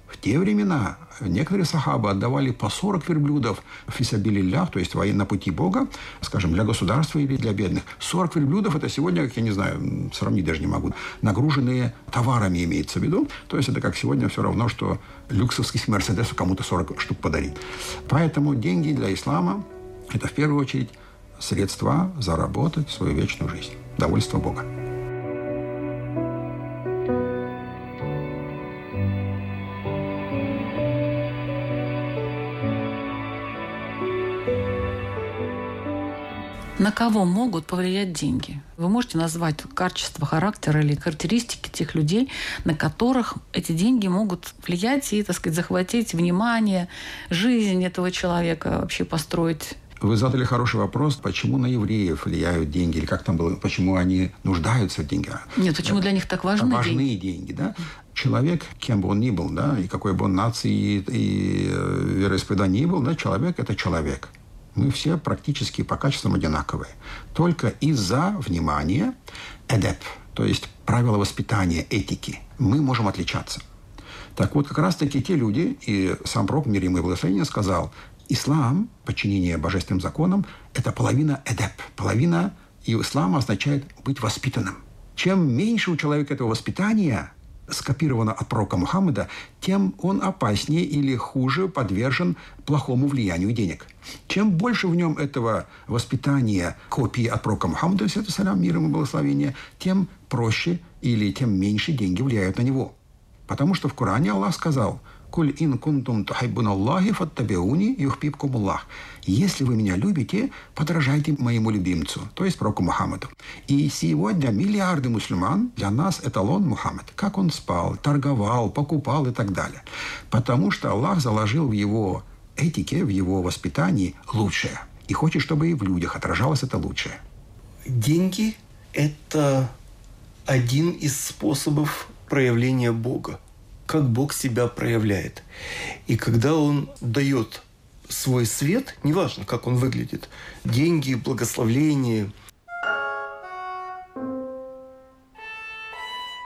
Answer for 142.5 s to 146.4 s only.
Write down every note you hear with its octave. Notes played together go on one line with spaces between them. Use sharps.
F5
G#4 C#5 E5 F6
F#4 F#5
C4
A4
B5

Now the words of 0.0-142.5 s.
Те времена некоторые сахабы отдавали по 40 верблюдов фисабилиллях, то есть на пути Бога, скажем, для государства или для бедных. 40 верблюдов– это сегодня, как я не знаю, сравнить даже не могу, нагруженные товарами имеется в виду. То есть это как сегодня все равно, что люксовский Мерседес кому-то 40 штук подарить. Поэтому деньги для ислама– это в первую очередь средства заработать свою вечную жизнь. Довольство Бога. На кого могут повлиять деньги? Вы можете назвать качество характера или характеристики тех людей, на которых эти деньги могут влиять и, так сказать, захватить внимание, жизнь этого человека, вообще построить вы задали хороший вопрос, почему на евреев влияют деньги, или как там было, почему они нуждаются в деньгах. Нет, почему для них так важны Важны деньги, деньги да. Человек, кем бы он ни был, да, и какой бы он нации и, и э, вероисповедания ни был, да, человек– это человек– мы все практически по качествам одинаковые. Только из-за внимания эдеп, то есть правила воспитания, этики, мы можем отличаться. Так вот, как раз-таки те люди, и сам Пророк, мир ему и благословение, сказал, ислам, подчинение божественным законам, это половина эдеп, половина и ислам означает быть воспитанным. Чем меньше у человека этого воспитания, скопировано от пророка Мухаммеда, тем он опаснее или хуже подвержен плохому влиянию денег. Чем больше в нем этого воспитания копии от пророка Мухаммеда, салям, мир ему благословение, тем проще или тем меньше деньги влияют на него. Потому что в Коране Аллах сказал– «Куль ин кунтум тухайбун Аллахи фаттабиуни юхбибкум Аллах». Если вы меня любите, подражайте моему любимцу, то есть пророку Мухаммаду. И сегодня миллиарды мусульман для нас эталон Мухаммад. Как он спал, торговал, покупал и так далее. Потому что Аллах заложил в его этике, в его воспитании лучшее. И хочет, чтобы и в людях отражалось это лучшее. Деньги– это один из способов проявления Бога как Бог себя проявляет. И когда Он дает свой свет, неважно, как он выглядит, деньги, благословление,